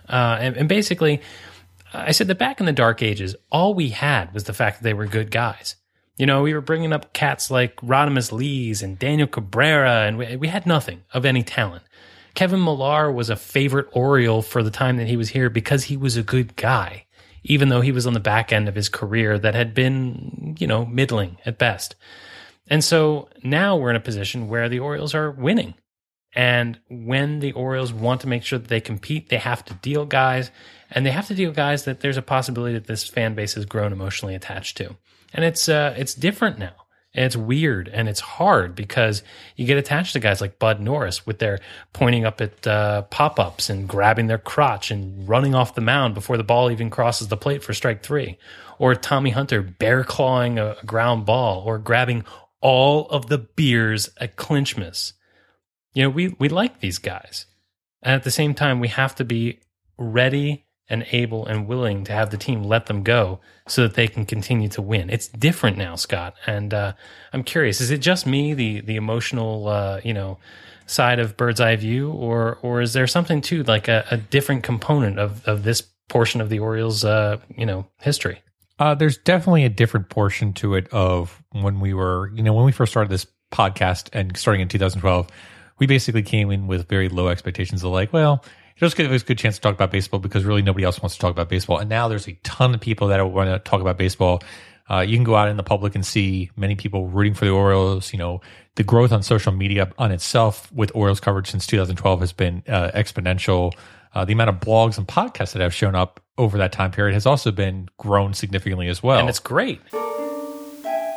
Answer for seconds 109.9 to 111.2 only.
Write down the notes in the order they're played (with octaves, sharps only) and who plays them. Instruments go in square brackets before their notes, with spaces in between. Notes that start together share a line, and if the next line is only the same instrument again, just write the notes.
[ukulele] A4 [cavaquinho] A#4 D5
[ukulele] C#4 D4
[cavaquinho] E5 G5 G#5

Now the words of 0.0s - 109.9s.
Uh, and, and basically, I said that back in the dark ages, all we had was the fact that they were good guys. You know, we were bringing up cats like Radhames Liz and Daniel Cabrera, and we, we had nothing of any talent. Kevin Millar was a favorite Oriole for the time that he was here because he was a good guy, even though he was on the back end of his career that had been, you know, middling at best. And so now we're in a position where the Orioles are winning. And when the Orioles want to make sure that they compete, they have to deal guys, and they have to deal guys that there's a possibility that this fan base has grown emotionally attached to. And it's uh, it's different now. And it's weird and it's hard because you get attached to guys like Bud Norris with their pointing up at uh, pop ups and grabbing their crotch and running off the mound before the ball even crosses the plate for strike three. Or Tommy Hunter bear clawing a, ground ball or grabbing all of the beers at Clinchmas. You know, we, we like these guys. And at the same time, we have to be ready and able and willing to have the team let them go so that they can continue to win. It's different now, Scott. And uh, I'm curious, is it just me, the the emotional, uh, you know, side of bird's eye view, or or is there something too like a, a different component of of this portion of the Orioles, uh, you know, history? Uh, there's definitely a different portion to it of when we were, you know, when we first started this podcast and starting in 2012, we basically came in with very low expectations of like, well, just give us a good chance to talk about baseball because really nobody else wants to talk about baseball. And now there's a ton of people that want to talk about baseball. Uh, you can go out in the public and see many people rooting for the Orioles. You know, the growth on social media on itself with Orioles coverage since 2012 has been uh, exponential. Uh, the amount of blogs and podcasts that have shown up over that time period has also been grown significantly as well. And it's great.